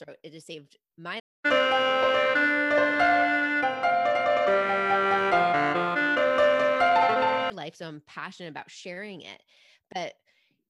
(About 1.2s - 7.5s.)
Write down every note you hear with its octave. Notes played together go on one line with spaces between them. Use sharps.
D4
C4 D5
G5
C5
D5
D4
D5
C5
F5
C4 G5
F5
D5
F5
D5
D5
G3 D5
G5
G5
G5
F3 F5
D3
F3
D4
C4 D5
D5
D5
F5
A5
C4 G5
A3
C4
A5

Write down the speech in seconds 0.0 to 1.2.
throat it has saved my